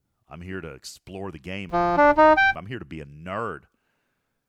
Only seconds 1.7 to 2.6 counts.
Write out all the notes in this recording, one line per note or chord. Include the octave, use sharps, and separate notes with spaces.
F3
D4
D#4
G5